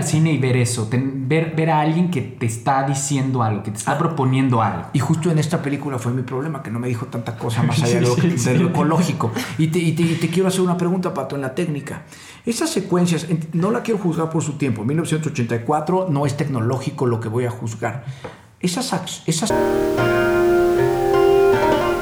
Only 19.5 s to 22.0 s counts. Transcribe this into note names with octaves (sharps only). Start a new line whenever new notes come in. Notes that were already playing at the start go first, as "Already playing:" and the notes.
Already playing: A#2 G3 D#4
A#2 F3 G#3 F4
C3 G3
F4
A#2 G3 D4
D#4
D4
F4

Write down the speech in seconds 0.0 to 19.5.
cine y ver eso, ten- ver, ver a alguien que te está diciendo algo, que te está proponiendo algo. Y justo en esta película fue mi problema, que no me dijo tanta cosa más allá de lo, de lo ecológico. Y te, y te- y te quiero hacer una pregunta, Pato, en la técnica. Esas secuencias, en- no la quiero juzgar por su tiempo. 1984 no es tecnológico lo que voy a juzgar. Esas, esas